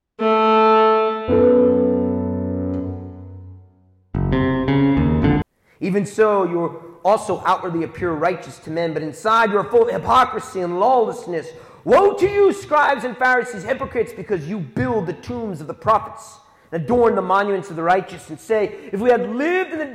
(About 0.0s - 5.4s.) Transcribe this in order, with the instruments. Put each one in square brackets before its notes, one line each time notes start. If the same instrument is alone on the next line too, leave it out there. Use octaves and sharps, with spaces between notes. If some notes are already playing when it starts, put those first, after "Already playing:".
[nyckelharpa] A3
[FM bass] F#2 [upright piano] B3 A4
[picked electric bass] F#1
C3
C#3
D#2
G#1 F2 D3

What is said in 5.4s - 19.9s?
Even so, you also outwardly appear righteous to men, but inside you are full of hypocrisy and lawlessness. Woe to you, scribes and Pharisees, hypocrites, because you build the tombs of the prophets and adorn the monuments of the righteous, and say, If we had lived in the